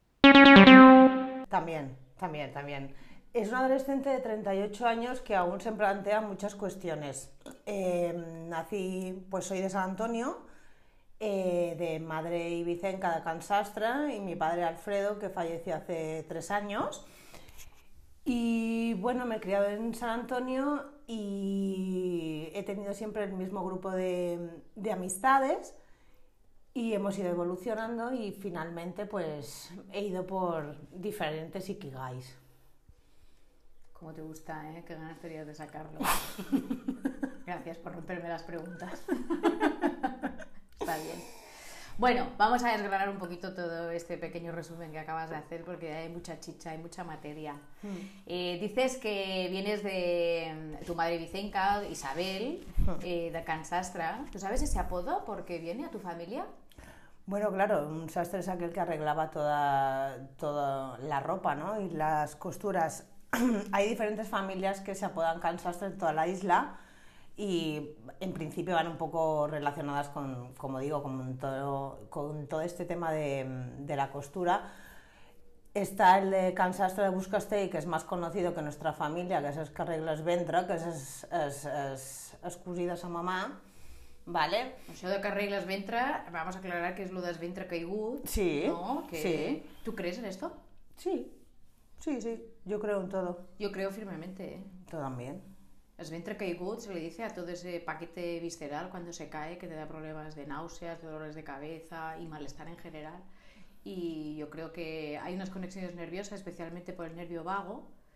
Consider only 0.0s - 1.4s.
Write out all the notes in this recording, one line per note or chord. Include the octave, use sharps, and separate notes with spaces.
C#4
C#4
C#4
G3
C4